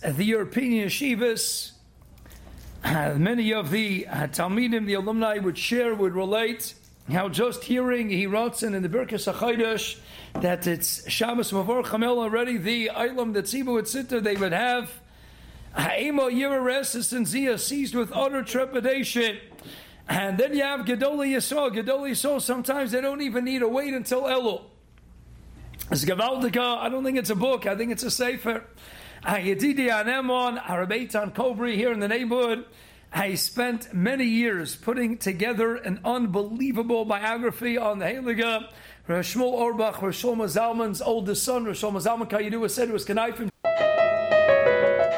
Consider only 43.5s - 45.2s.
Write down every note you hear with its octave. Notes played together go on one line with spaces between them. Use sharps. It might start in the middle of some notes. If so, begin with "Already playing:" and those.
E5
D#5
E5
D#5
C#5
B4
C#5
E5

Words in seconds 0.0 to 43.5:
the European yeshivas. Many of the Talmidim, the alumni would share, would relate how just hearing he writes in the Birkas HaChodesh that it's Shabbos Mavor Chamel already, the Eilam that Tzibu would sit there, they would have Ha'ema Yiraresis and Zia seized with utter trepidation. And then you have Gedoli Yisrael. Gedoli Yisrael, sometimes they don't even need to wait until Elul. It's Gavaldika, I don't think it's a book, I think it's a Sefer. Yedidi Anemon, Arabeitan Kobri here in the neighborhood. I spent many years putting together an unbelievable biography on the Heilige. Shmuel Orbach, Shlomo Zalman's oldest son, Shlomo Zalman Kayidua said it was him